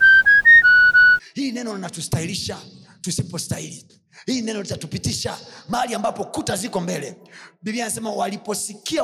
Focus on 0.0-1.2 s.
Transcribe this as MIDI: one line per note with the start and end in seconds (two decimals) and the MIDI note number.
0.01 0.20 91
0.26 0.40 92
0.45 0.62 94
0.63 0.90 90
0.94 1.14 90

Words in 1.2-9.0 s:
Hii neno linatustahilisha tusipostahili. Hii neno litatupitisha mahali ambapo kuta ziko mbele. Biblia anasema waliposikia